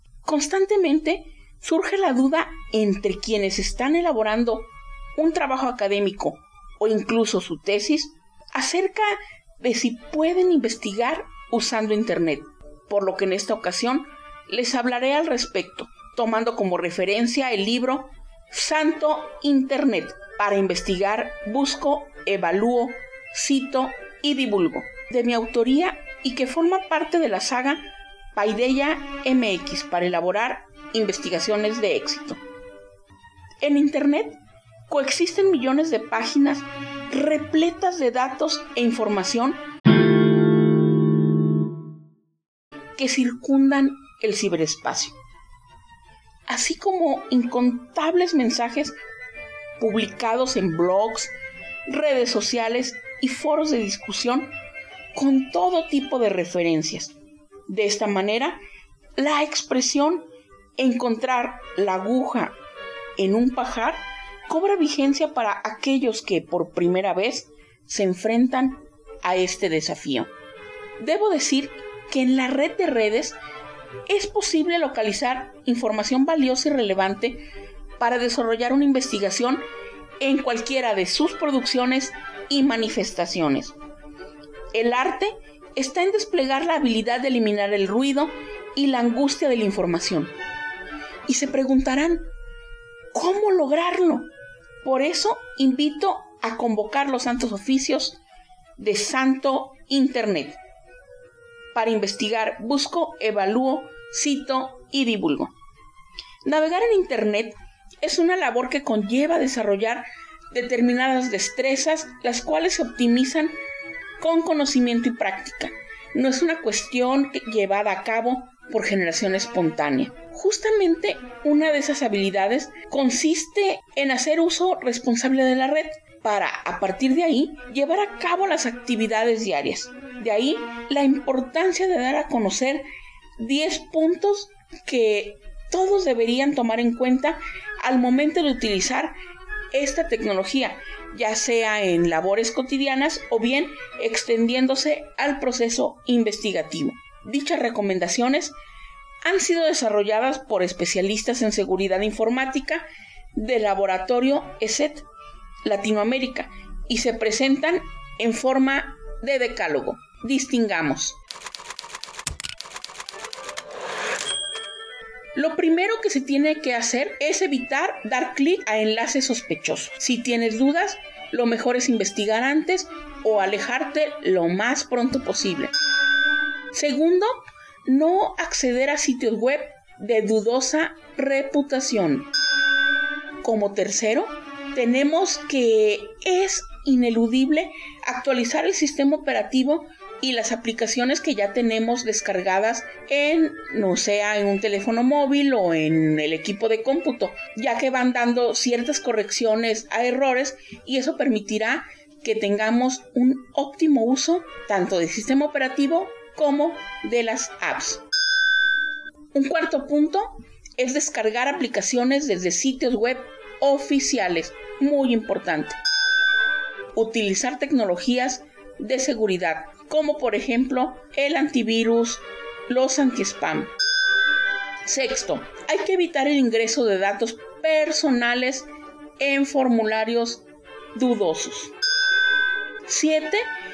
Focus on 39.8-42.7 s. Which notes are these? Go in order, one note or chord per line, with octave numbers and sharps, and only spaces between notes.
D#3 A3 E4 F4 G4 A4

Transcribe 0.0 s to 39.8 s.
Constantemente surge la duda entre quienes están elaborando un trabajo académico o incluso su tesis acerca de si pueden investigar usando Internet, por lo que en esta ocasión les hablaré al respecto, tomando como referencia el libro Santo Internet. Para investigar, busco, evalúo, cito y divulgo, de mi autoría y que forma parte de la saga Paideia MX para elaborar investigaciones de éxito. En Internet coexisten millones de páginas repletas de datos e información